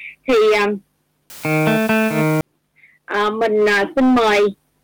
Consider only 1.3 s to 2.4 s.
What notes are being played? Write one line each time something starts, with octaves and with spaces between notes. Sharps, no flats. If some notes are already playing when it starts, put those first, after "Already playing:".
D#3
A3
A3
D#3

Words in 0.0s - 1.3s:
Thì à,